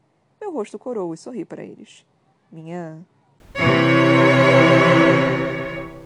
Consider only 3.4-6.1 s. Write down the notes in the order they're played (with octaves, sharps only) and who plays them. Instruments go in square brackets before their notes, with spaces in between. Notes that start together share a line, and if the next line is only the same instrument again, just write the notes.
[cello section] C3 E3 C#5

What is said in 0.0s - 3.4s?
Meu rosto corou e sorri para eles. Minha